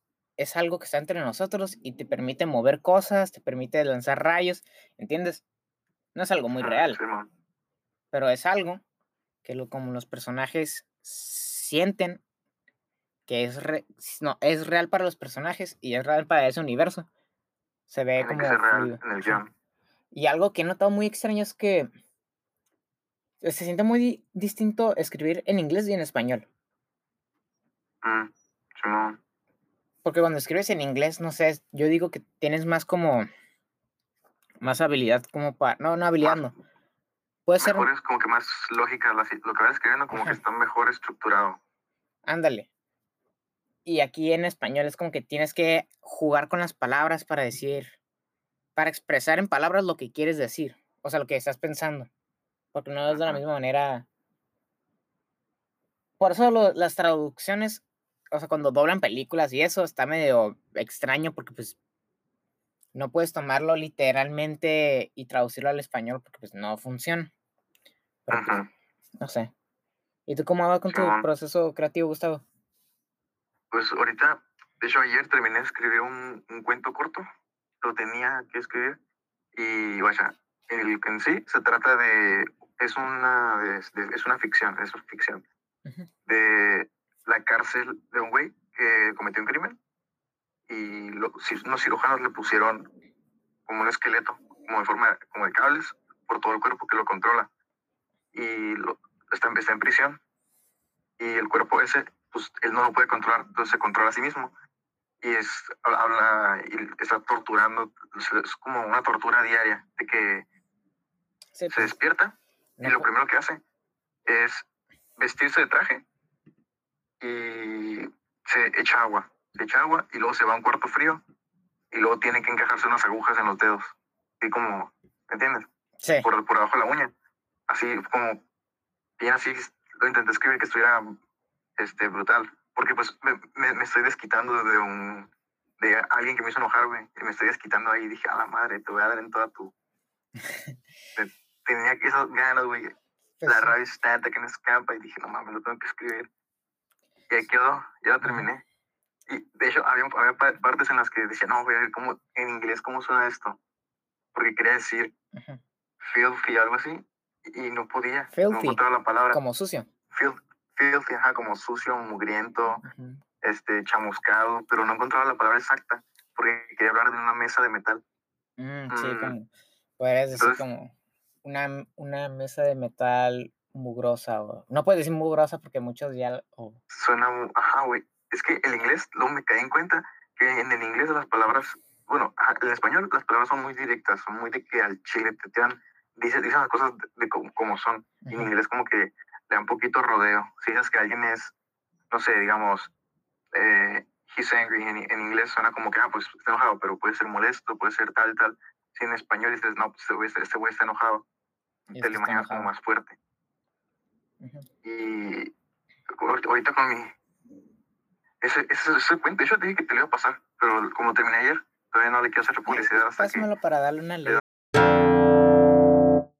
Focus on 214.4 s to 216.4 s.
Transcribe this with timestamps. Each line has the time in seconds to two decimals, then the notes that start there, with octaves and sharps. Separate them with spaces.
214.74 F2 D3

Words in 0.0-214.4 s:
es algo que está entre nosotros y te permite mover cosas, te permite lanzar rayos, ¿entiendes? No es algo muy real. Pero es algo que lo, como los personajes sienten que es, no, es real para los personajes y es real para ese universo. Se ve como... en el Y algo que he notado muy extraño es que se siente muy distinto escribir en inglés y en español. Mm, Porque cuando escribes en inglés, no sé, yo digo que tienes más como... Más habilidad como para... No, no habilidad, no Puede ser. Es como que más lógica, lo que vas escribiendo, como que está mejor estructurado. Ándale. Y aquí en español es como que tienes que jugar con las palabras para decir, para expresar en palabras lo que quieres decir, o sea, lo que estás pensando, porque no es de la misma manera. Por eso las traducciones, o sea, cuando doblan películas y eso está medio extraño porque pues no puedes tomarlo literalmente y traducirlo al español porque pues no funciona. Pues, no sé. ¿Y tú cómo va con tu proceso creativo, Gustavo? Pues ahorita, de hecho ayer terminé de escribir un, cuento corto, lo tenía que escribir y vaya, el que en sí se trata de, es una, es una ficción, es una ficción, de la cárcel de un güey que cometió un crimen y unos cirujanos le pusieron como un esqueleto, como de forma como de cables, por todo el cuerpo que lo controla. Y lo, está, está en prisión. Y el cuerpo ese, pues él no lo puede controlar, entonces se controla a sí mismo. Y es, habla y está torturando, es como una tortura diaria, de que se pues. despierta y lo primero que hace es vestirse de traje y se echa agua se echa agua y luego se va a un cuarto frío y luego tiene que encajarse unas agujas en los dedos. Así como, ¿me entiendes? Sí. Por, por abajo de la uña. Así como, bien así, lo intenté escribir que estuviera este, brutal. Porque pues me, me, estoy desquitando de un de alguien que me hizo enojar, güey. Y me estoy desquitando ahí y dije, a la madre, te voy a dar en toda tu... Tenía esas ganas, güey. Pues la rabia está que me escapa y dije, no mames, lo tengo que escribir. Y ahí quedó, ya lo terminé. Y de hecho, había, había partes en las que decía, no, voy a ver cómo, en inglés cómo suena esto. Porque quería decir filthy, algo así, y no podía. Filthy. No encontraba la palabra. Como sucio. Filthy, ajá, como sucio, mugriento, este, chamuscado, pero no encontraba la palabra exacta porque quería hablar de una mesa de metal. Mm, sí, mm. como, podrías decir como una, una mesa de metal mugrosa, o no puedes decir mugrosa porque muchos ya... Suena, ajá, güey, es que el inglés, luego me caí en cuenta que en el inglés las palabras, bueno, en español las palabras son muy directas, son muy de que al chile te tiran, dicen, dicen las cosas de, como, son. Y en inglés como que da un poquito rodeo. Si dices que alguien es, no sé, digamos, eh, he's angry, en, en, inglés suena como que, ah, pues está enojado, pero puede ser molesto, puede ser tal, tal. Si en español dices, no, pues este, este güey está enojado, te lo imaginas como más fuerte. Y ahorita con mi, ese, ese, ese cuento, yo te dije que te lo iba a pasar, pero como terminé ayer, todavía no le quiero hacer publicidad. Hasta Pásamelo para darle una leída.